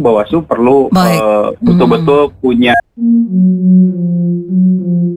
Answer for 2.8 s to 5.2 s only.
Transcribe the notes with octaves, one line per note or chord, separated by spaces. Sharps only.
A#3
F#3
F#3
F3
F#3
F3